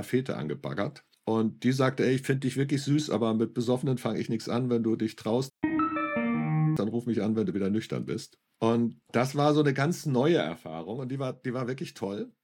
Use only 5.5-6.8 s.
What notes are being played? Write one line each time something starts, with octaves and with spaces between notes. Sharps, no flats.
D#4
E6
D5
A#3
D#3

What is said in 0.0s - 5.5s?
Fete angebaggert. Und die sagte, ey, ich finde dich wirklich süß, aber mit Besoffenen fange ich nichts an. Wenn du dich traust,